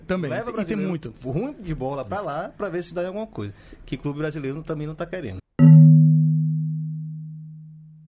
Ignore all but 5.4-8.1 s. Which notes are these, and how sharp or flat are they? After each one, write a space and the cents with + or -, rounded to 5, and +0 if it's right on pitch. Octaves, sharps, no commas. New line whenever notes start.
D#3 +0 B3 +0